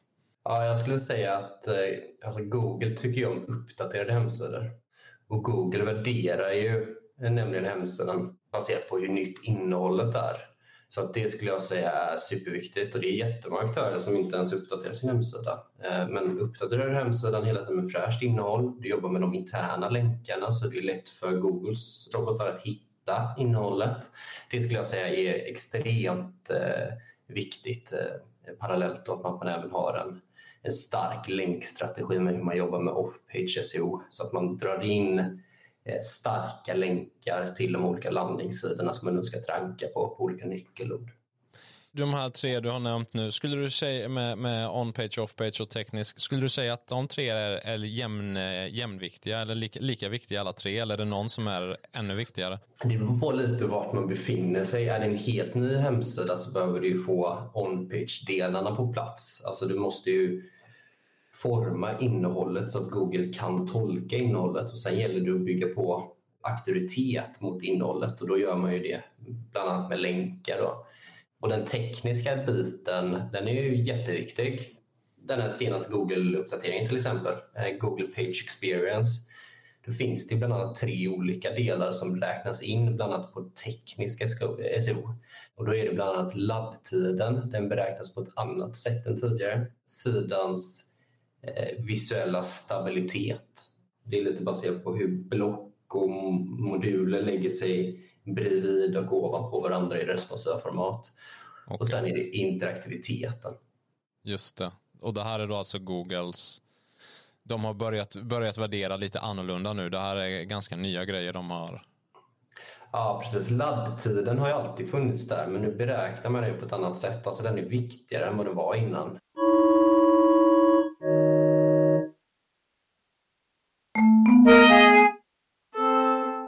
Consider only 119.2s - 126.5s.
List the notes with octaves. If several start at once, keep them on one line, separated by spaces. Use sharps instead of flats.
D#4 E4 C#5 B5 C#6
D#3 D#4 F#4 C#5 D#5
A3
B3
A#4 D#5
G#4 F5
C4 A4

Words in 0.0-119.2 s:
Ja, jag skulle säga att eh, alltså Google tycker ju om uppdaterade hemsidor och Google värderar ju nämligen hemsidan baserat på hur nytt innehållet är. Så att det skulle jag säga är superviktigt och det är jättemånga aktörer som inte ens uppdaterar sin hemsida. Eh, men uppdaterar du hemsidan hela tiden med fräscht innehåll, du jobbar med de interna länkarna så det är lätt för Googles robotar att hitta innehållet. Det skulle jag säga är extremt eh, viktigt eh, parallellt och att man även har en, en stark länkstrategi med hur man jobbar med off-page SEO så att man drar in starka länkar till de olika landningssidorna som man önskar ranka på, på olika nyckelord. De här tre du har nämnt nu, skulle du säga med, med on-page, off-page och teknisk, skulle du säga att de tre är, är jämn, jämnviktiga eller lika, lika viktiga alla tre eller är det någon som är ännu viktigare? Det beror på lite vart man befinner sig. Är det en helt ny hemsida så behöver du få on-page-delarna på plats. Alltså du måste ju forma innehållet så att Google kan tolka innehållet och sen gäller det att bygga på auktoritet mot innehållet och då gör man ju det bland annat med länkar. Då. Och den tekniska biten den är ju jätteviktig. Den här senaste Google-uppdateringen till exempel, eh, Google Page Experience. Då finns det bland annat tre olika delar som räknas in bland annat på tekniska SEO. Eh, och då är det bland annat laddtiden, den beräknas på ett annat sätt än tidigare. Sidans visuella stabilitet. Det är lite baserat på hur block och moduler lägger sig bredvid och ovanpå varandra i responsiva format. Okay. Och sen är det interaktiviteten. Just det. Och det här är då alltså Googles de har börjat, börjat värdera lite annorlunda nu. Det här är ganska nya grejer de har. Ja, precis. Laddtiden har ju alltid funnits där, men nu beräknar man den på ett annat sätt. Alltså den är viktigare än vad den var innan.